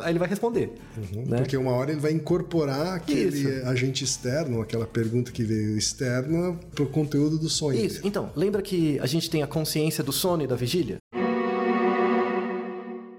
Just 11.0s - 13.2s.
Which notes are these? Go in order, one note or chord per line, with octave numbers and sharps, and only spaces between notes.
G3 A#3 B3 F#4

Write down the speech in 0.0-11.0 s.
aí ele vai responder. né? Porque uma hora ele vai incorporar aquele Isso. agente externo, aquela pergunta que veio externa, pro conteúdo do sonho. Isso. dele. Então, lembra que a gente tem a consciência do sono e da vigília?